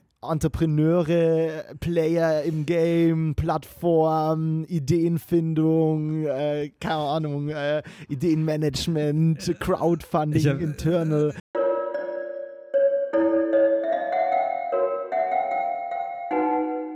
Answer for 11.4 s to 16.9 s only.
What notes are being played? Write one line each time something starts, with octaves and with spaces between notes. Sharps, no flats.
F4 A#4 C#5 D5
D5
C#5
E4 A4 C#5 D5
C#5 D#5
E5
D#5 F5
E5 F#5
F5 G5
F#4 A#4 C#5
E5 F#5
F5 G5
F5 G5
F5 G5
D#4 F#4 B4 F#5 G#5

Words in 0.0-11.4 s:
Entrepreneure, Player im Game, Plattform, Ideenfindung, äh, keine Ahnung, äh, Ideenmanagement, Crowdfunding, Ich hab- Internal.